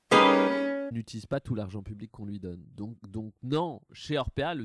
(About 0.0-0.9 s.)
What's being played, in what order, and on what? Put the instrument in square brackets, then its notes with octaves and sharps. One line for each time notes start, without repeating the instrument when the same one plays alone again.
[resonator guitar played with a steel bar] G3 A#3 D#4 G#4 B4 [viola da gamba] C#4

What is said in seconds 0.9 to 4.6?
n'utilise pas tout l'argent public qu'on lui donne. Donc, donc non, chez Orpea, le